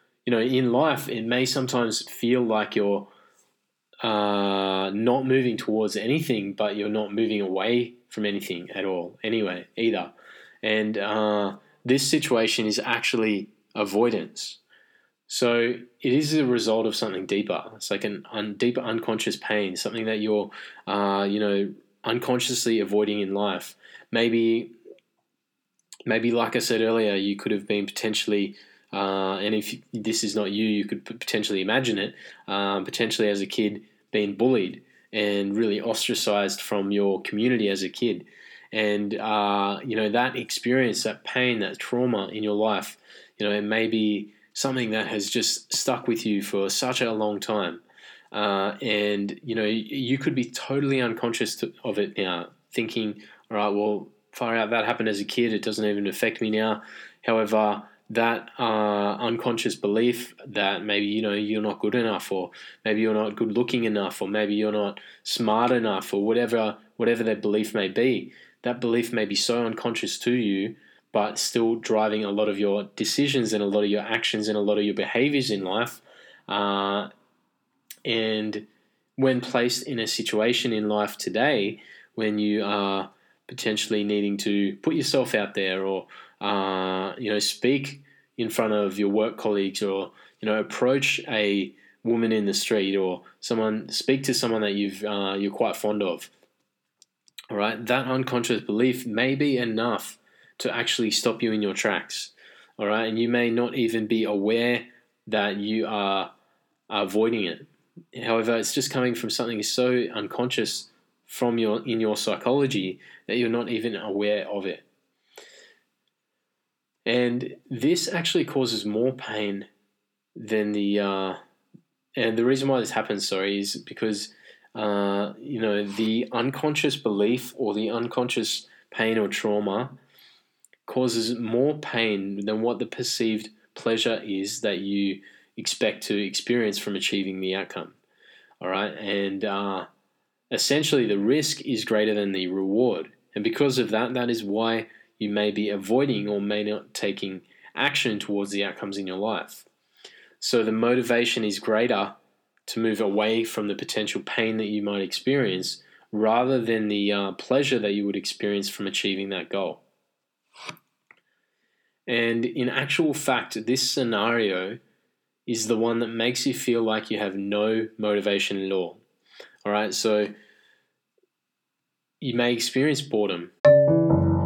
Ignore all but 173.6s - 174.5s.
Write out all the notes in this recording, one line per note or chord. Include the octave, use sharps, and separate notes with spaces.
C#3 D5
E3
F#1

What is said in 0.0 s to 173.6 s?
you know, in life, it may sometimes feel like you're uh, not moving towards anything, but you're not moving away from anything at all, anyway, either. And uh, this situation is actually avoidance. So it is a result of something deeper. It's like an un, deeper unconscious pain, something that you're, uh, you know, unconsciously avoiding in life. Maybe, maybe like I said earlier, you could have been potentially, uh, and if this is not you, you could potentially imagine it. Um, potentially as a kid, being bullied and really ostracized from your community as a kid, and uh, you know that experience, that pain, that trauma in your life, you know, it may be something that has just stuck with you for such a long time. Uh, and you know you could be totally unconscious to, of it now, thinking, "All right, well, far out that happened as a kid. It doesn't even affect me now." However, that uh, unconscious belief that maybe you know you're not good enough, or maybe you're not good looking enough, or maybe you're not smart enough, or whatever whatever that belief may be, that belief may be so unconscious to you but still driving a lot of your decisions and a lot of your actions and a lot of your behaviors in life. Uh, and when placed in a situation in life today, when you are potentially needing to put yourself out there or uh, you know speak in front of your work colleagues or you know approach a woman in the street or someone speak to someone that you've uh, you're quite fond of all right that unconscious belief may be enough to actually stop you in your tracks. All right, and you may not even be aware that you are avoiding it. However, it's just coming from something so unconscious from your in your psychology that you're not even aware of it. And this actually causes more pain than the uh, and the reason why this happens, sorry, is because uh, you know the unconscious belief or the unconscious pain or trauma causes more pain than what the perceived pleasure is that you expect to experience from achieving the outcome. All right, and uh, essentially the risk is greater than the reward, and because of that, that is why you may be avoiding or may not taking action towards the outcomes in your life. So the motivation is greater to move away from the potential pain that you might experience rather than the uh, pleasure that you would experience from achieving that goal. And in actual fact, this scenario is the one that makes you feel like you have no motivation at all. All right, so you may experience boredom,